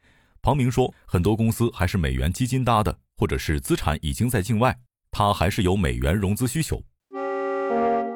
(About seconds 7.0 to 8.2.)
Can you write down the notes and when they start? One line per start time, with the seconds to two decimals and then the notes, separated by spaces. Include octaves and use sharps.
7.13 C#4 G4
7.70 A#3